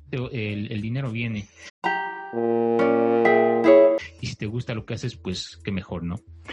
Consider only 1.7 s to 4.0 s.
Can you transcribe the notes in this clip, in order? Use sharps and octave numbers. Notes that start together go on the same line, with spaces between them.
G4 A#5
A#2
C#4 D5
G#4 E5 G5
E4 G#4 C#5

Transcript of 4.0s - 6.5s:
y si te gusta lo que haces, pues qué mejor, ¿no?